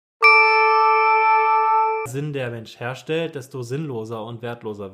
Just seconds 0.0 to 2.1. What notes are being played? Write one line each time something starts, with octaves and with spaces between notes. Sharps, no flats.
A4 D6 D7